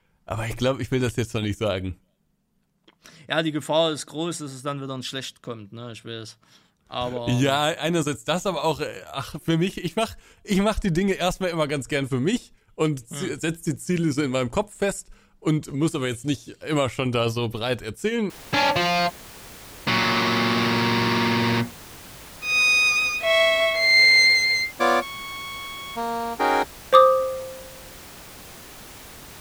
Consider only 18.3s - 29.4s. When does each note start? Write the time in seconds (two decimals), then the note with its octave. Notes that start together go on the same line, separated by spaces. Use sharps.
18.54 C#4 D4
18.76 F3 F4
19.88 A#2 F#3
22.45 D#6
23.22 E5 C#6
23.80 C7
24.80 B3 F4 C#5 D5 D6
25.02 C#6
25.96 A#3
26.39 C#4 D#4 F#4 G#4 A#4 G5
26.93 C5 D6 D#6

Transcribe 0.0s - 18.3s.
Aber ich glaube, ich will das jetzt noch nicht sagen. Ja, die Gefahr ist groß, dass es dann wieder schlecht kommt, ne? Ich weiß. Aber ja, einerseits das, aber auch ach für mich, ich mach ich mach die Dinge erstmal immer ganz gern für mich und hm. setze die Ziele so in meinem Kopf fest und muss aber jetzt nicht immer schon da so breit erzählen